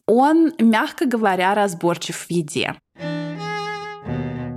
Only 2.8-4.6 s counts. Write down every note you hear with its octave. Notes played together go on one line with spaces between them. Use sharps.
E3 D4
G#4
D#2 B2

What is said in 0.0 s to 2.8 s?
Он, мягко говоря, разборчив в еде.